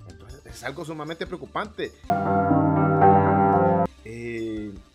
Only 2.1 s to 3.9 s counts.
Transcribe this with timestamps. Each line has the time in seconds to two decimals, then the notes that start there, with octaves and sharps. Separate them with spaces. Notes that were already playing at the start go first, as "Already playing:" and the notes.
Already playing: G2 D#3 G3 F5
2.25 G2
2.50 D#3
2.76 G3
3.01 G2 G5
3.27 G2
3.53 F3 F5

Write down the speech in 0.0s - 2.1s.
Entonces es algo sumamente preocupante.